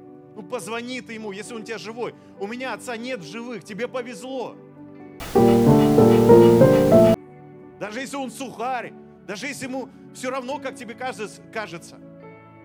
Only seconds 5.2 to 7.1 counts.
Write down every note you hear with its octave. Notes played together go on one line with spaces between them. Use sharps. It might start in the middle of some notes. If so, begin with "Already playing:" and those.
A#2 G3 A#3 G4
D3 A3
A#2 G3 A#3 A4
A#2 F3 A3 A#4
D3 G3 A#3 C5
A#2 F3 A3 E5